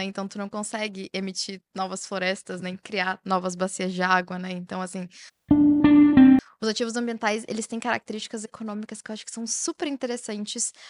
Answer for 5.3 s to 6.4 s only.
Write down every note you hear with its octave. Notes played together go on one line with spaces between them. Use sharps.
D4
D4
C4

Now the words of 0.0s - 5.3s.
Então tu não consegue emitir novas florestas, nem criar novas bacias de água, né? Então, assim,